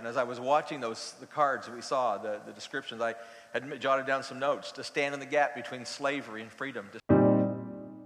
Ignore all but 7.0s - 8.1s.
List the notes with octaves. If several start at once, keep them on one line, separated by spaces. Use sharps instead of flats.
A#2 G3 C4 D#4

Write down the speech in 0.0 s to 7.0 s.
And as I was watching those, the cards that we saw, the, the descriptions, I had jotted down some notes to stand in the gap between slavery and freedom, to